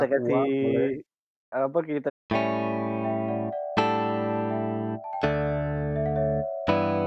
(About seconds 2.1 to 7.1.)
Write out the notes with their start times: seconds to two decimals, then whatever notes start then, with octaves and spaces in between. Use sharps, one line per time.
2.31 A2 G3 C#4 E5 G5
3.04 E5 G5
3.28 D5 F#5
3.52 D5 F#5
3.77 A2 G3 D4 A4 D5 F#5
4.50 E5 G5
5.04 A5
5.13 G5
5.23 D2 D3 A3 D5 F#5
5.96 E5
6.06 F#5
6.16 C#5 E5
6.68 G2 E3 B3 E4 B4 D5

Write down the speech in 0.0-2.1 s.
kita kasih boleh. apa kita